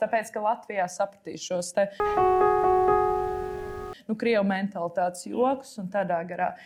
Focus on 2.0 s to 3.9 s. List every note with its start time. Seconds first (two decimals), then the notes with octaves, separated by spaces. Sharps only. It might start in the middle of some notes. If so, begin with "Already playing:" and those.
Already playing: G#4
2.17 F#4
2.41 G#4
2.64 F#4
2.88 G#4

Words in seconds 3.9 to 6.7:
nu, krievu mentalitātes joks un tādā garā.